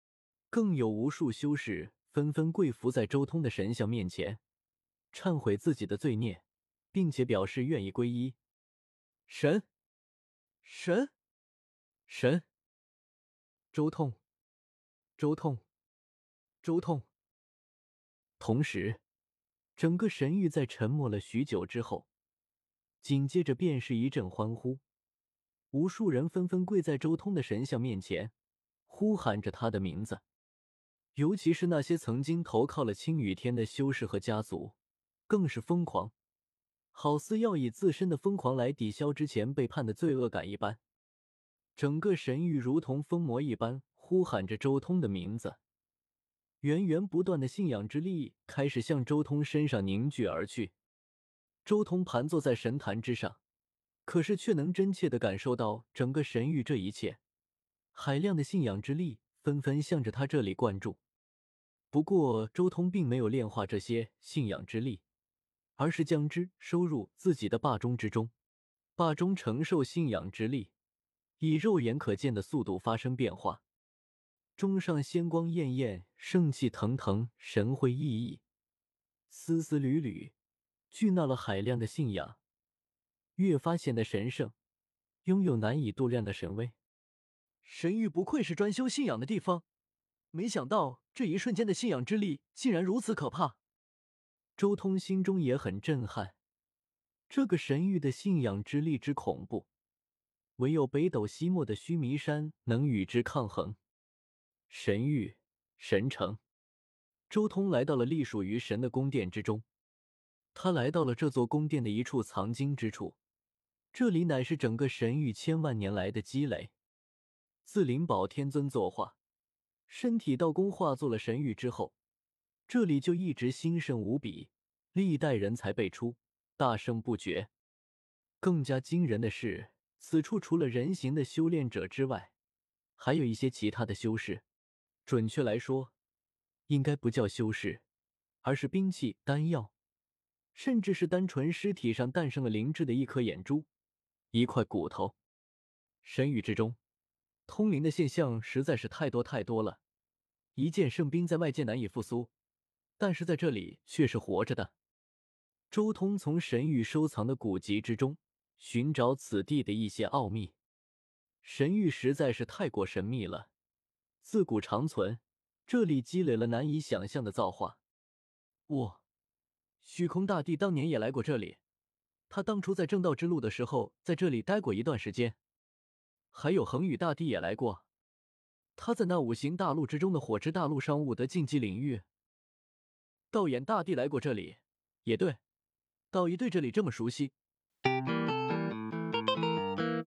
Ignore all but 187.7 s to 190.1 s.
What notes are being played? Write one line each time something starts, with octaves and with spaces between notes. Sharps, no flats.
C3 G4
E3 G3 A#3
C3 A4
E3 G3 A#3
A2
E3 A3
A2 A#4
C5
E3 A3
A#4
G2
E3 A#3